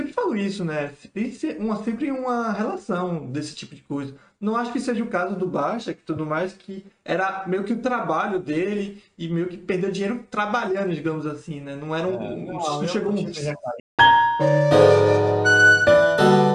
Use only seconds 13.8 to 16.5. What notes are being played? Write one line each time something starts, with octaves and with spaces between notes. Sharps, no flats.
A#5 G#6 G7
D3 D#4 C#5 D5
G#2 B2 F3 D#4 A4 B4
F#6
E3 D5 F#6
B2 D3 G3 A#3 F#4 A4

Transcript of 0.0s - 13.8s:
sempre falo isso, né? Tem uma, sempre uma relação desse tipo de coisa. Não acho que seja o caso do Baixa, que tudo mais, que era meio que o trabalho dele e meio que perdeu dinheiro trabalhando, digamos assim, né? Não era um. É, não, não, chegou um,